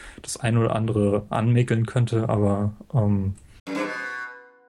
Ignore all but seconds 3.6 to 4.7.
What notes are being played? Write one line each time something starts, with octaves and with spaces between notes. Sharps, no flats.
F#2
G2
B2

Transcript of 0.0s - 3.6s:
das ein oder andere anmäkeln könnte, aber ähm,